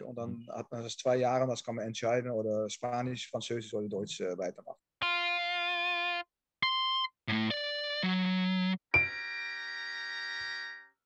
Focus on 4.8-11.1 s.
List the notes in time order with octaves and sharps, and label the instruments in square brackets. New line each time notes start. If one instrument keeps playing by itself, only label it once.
[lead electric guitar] F4
C6
A2 A3
D5
F#3
[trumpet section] C#4 G4 A#5 [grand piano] D7